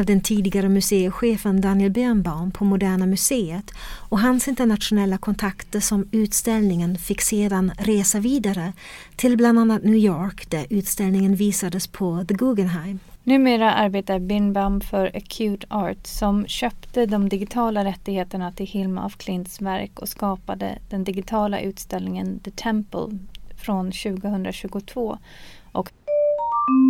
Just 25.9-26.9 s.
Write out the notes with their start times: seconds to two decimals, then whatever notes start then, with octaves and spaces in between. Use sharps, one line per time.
26.08 D5
26.38 A#5
26.52 D6
26.68 C4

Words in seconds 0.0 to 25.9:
den tidigare museichefen Daniel Birnbaum på Moderna Museet och hans internationella kontakter som utställningen fick sedan resa vidare till bland annat New York där utställningen visades på The Guggenheim. Numera arbetar Birnbaum för Acute Art som köpte de digitala rättigheterna till Hilma af Klints verk och skapade den digitala utställningen The Temple från 2022 och